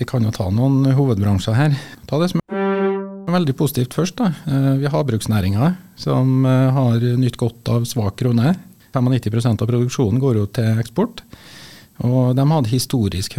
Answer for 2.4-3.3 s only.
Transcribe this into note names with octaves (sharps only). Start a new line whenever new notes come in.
G3